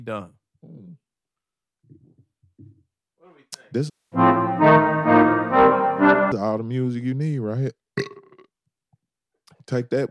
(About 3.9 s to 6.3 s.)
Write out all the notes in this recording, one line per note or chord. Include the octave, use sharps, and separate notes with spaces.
A2 F3 C4
D#3 A3 D#4
A2 F3 A#3 D#4
D#3 G3 C4
C3 G3 D4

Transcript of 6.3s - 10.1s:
is all the music you need right here. Take that